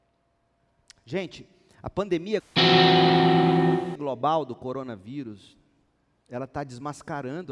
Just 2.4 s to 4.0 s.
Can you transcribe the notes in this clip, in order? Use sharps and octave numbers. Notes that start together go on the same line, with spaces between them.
E3 F3 C4 E4 F#4